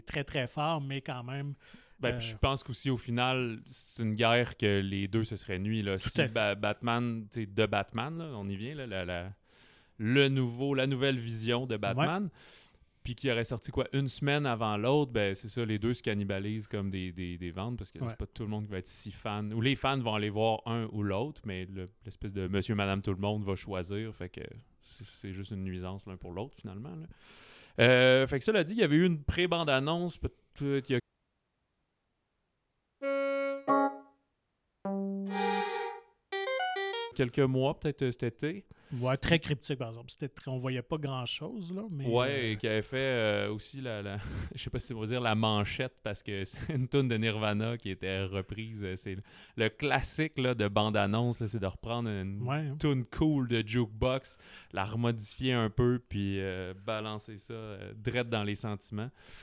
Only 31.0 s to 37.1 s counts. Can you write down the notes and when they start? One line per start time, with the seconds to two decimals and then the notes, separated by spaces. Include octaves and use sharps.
33.03 C#4
33.67 C#4 G#4 D#5
34.85 G3
35.33 G4 G#4 A#4
36.32 G4
36.47 C5
36.59 F#5
36.76 G4
36.93 A#4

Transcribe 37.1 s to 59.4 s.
quelques mois, peut-être euh, cet été. Ouais, très cryptique, par exemple. On voyait pas grand-chose, là. Mais, Ouais, euh, et qui avait fait euh, aussi la, la- je sais pas si dire la manchette parce que c'est une tune de Nirvana qui était reprise. C'est le, le classique là, de bande-annonce, c'est de reprendre une ouais, hein. tune cool de jukebox, la remodifier un peu puis euh, balancer ça euh, direct dans les sentiments.